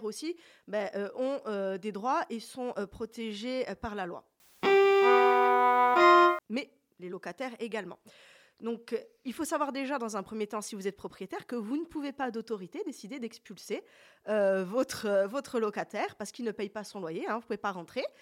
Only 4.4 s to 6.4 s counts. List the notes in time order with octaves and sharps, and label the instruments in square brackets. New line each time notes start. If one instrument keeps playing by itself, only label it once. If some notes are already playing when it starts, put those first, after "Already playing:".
[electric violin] G4
[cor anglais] B3
[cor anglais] F4 [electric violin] D#5 C6